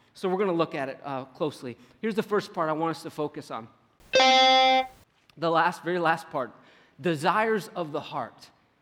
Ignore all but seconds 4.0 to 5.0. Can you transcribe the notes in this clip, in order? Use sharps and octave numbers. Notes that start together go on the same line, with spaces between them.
C5 G5